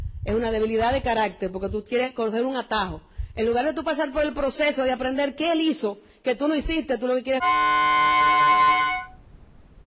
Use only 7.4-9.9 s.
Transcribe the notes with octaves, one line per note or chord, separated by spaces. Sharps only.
F#5 C6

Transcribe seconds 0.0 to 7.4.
Es una debilidad de carácter, porque tú quieres coger un atajo. En lugar de tú pasar por el proceso de aprender qué él hizo, que tú no hiciste, tú lo que quieres